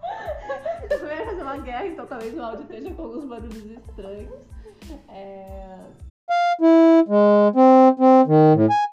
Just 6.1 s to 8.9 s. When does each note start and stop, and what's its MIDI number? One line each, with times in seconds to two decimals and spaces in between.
6.30 6.52 77
6.61 7.00 64
7.08 7.48 56
7.56 7.88 60
7.99 8.21 60
8.27 8.53 51
8.54 8.66 45
8.70 8.84 80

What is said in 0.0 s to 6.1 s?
Resolveram fazer uma guerra, então talvez o áudio esteja com alguns barulhos estranhos. É...